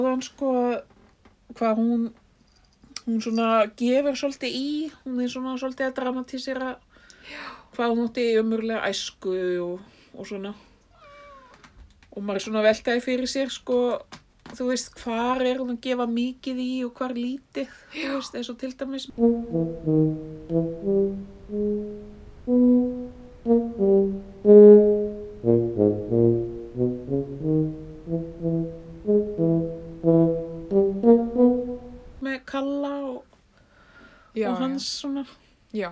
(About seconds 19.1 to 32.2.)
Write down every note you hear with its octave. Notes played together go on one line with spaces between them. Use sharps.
A#3
E3
D#3
E3
G3
G#3
B3
A#3
G3
G#3
A#2
G#2
A#2
B2
C#3
D#3
E3
E3
G#3
E3
E3
G3
A#3
B3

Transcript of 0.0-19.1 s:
áðan sko, hvað hún, hún svona gefur svolítið í, hún er svona svolítið að dramatísera hvað hún átti umurlega æsku og, og svona. Og maður er svona að veltaði fyrir sér sko, þú veist, hvar er hún að gefa mikið í og hvar lítið, þú veist, eins og til dæmis